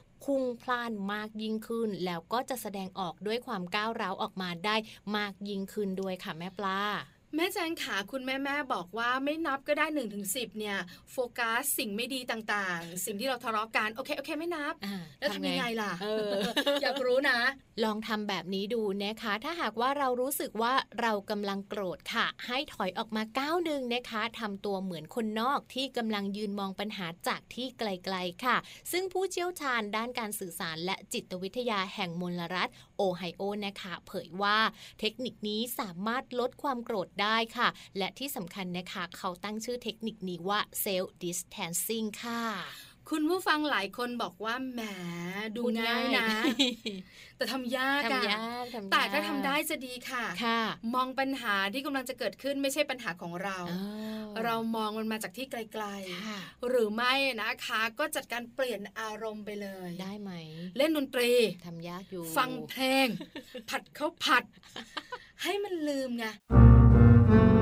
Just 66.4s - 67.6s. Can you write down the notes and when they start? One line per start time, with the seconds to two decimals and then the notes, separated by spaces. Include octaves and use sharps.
66.51 C2 A#2
66.91 G2 A#2
67.28 F#1 A3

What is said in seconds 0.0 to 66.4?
พุ่งพล่านมากยิ่งขึ้น แล้วก็จะแสดงออกด้วยความก้าวร้าวออกมาได้มากยิ่งขึ้นด้วยค่ะแม่ปลา แม่แจงขาคุณแม่แม่บอกว่าไม่นับก็ได้1นถึงสิเนี่ย โฟกัสสิ่งไม่ดีต่างๆ สิ่งที่เราทะเลาะกันโอเคโอเคไม่นับอ่าแล้วทำยังไงล่ะเอออยากรู้นะลองทำแบบนี้ดูนะคะ ถ้าหากว่าเรารู้สึกว่าเรากำลังโกรธค่ะ ให้ถอยออกมาก้าวหนึ่งนะคะทำตัวเหมือนคนนอกที่กำลังยืนมองปัญหาจากที่ไกลๆค่ะซึ่งผู้เชี่ยวชาญด้านการสื่อสารและจิตวิทยาแห่งมลรัฐโอไฮโอนะคะ เผยว่า เทคนิคนี้สามารถลดความโกรธได้ค่ะ และที่สำคัญนะคะ เขาตั้งชื่อเทคนิคนี้ว่า self distancing ค่ะ คุณผู้ฟังหลายคนบอกว่าแหมดูง่ายนะแต่ทำยากอะทำยากทำยากแต่ถ้าทำได้จะดีค่ะค่ะมองปัญหาที่กำลังจะเกิดขึ้นไม่ใช่ปัญหาของเราอ๋อเรามองมันมาจากที่ไกลค่ะๆหรือไม่นะคะ ก็จัดการเปลี่ยนอารมณ์ไปเลย ได้ไหมเล่นดนตรีทำยากอยู่ ฟังเพลงผัดข้าวผัดให้มันลืมไง